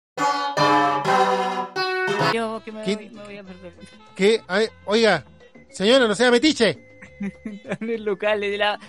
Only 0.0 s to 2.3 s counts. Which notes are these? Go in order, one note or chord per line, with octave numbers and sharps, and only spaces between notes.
B3 C#4
G2 C#3 D5
F#3 B3
F#4
G3
C3 E3